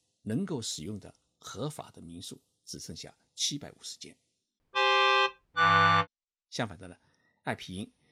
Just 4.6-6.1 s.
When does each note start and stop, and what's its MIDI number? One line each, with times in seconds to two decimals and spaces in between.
4.75 5.25 67
4.75 5.25 72
4.75 5.25 80
4.75 5.25 84
4.75 5.25 86
5.56 6.00 43
5.56 6.00 52
5.56 6.00 86
5.56 6.00 90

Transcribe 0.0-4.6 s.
能够使用的合法的民宿只剩下七百五十间。